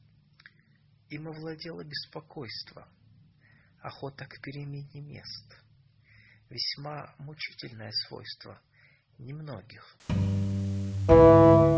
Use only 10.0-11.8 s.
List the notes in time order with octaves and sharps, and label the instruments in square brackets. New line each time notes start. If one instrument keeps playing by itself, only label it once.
[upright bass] G2
[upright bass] D2 G#2 [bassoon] E3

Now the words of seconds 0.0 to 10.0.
Им овладело беспокойство, охота к перемене мест. Весьма мучительное свойство немногих